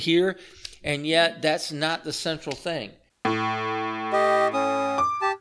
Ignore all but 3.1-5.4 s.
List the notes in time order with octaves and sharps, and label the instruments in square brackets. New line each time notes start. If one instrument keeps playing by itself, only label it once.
[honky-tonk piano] A2
[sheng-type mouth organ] G4 D#5
C#4 D#6
[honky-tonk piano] D6
[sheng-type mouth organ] G4 A5